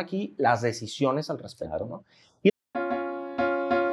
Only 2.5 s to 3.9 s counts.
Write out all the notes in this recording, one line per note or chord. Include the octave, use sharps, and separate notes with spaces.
C#4 F4
C#4 F4
C#4 F4
C#4 F4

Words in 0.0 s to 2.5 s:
aquí las decisiones al respecto, ¿no? Y